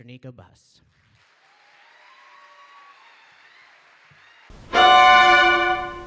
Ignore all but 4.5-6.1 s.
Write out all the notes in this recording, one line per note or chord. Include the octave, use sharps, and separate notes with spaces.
F4 D5 F#5 C6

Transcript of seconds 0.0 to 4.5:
Nico Bus.